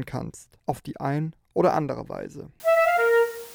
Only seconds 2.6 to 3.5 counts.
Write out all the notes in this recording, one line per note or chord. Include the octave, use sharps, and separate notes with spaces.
E5
E5
F5
A#4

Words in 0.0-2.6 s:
kannst. Auf die ein oder andere Weise.